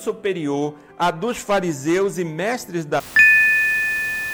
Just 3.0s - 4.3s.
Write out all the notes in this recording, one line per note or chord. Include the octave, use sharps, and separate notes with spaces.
A6 D#7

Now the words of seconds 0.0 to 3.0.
superior à dos fariseus e mestres da